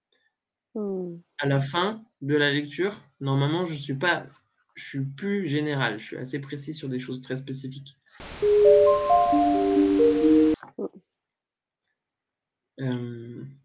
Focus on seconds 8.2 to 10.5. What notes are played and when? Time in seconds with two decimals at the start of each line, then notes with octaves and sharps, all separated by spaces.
8.42 G#4
8.65 D5
8.86 C6
9.10 F5
9.32 D4
9.54 G4
9.76 D4
9.99 A#4
10.22 D#4